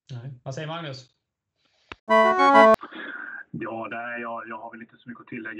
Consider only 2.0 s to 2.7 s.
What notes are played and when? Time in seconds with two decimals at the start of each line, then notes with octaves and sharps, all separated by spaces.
2.09 A3 B5
2.24 F#4
2.39 C#4 C#6
2.54 A3 B5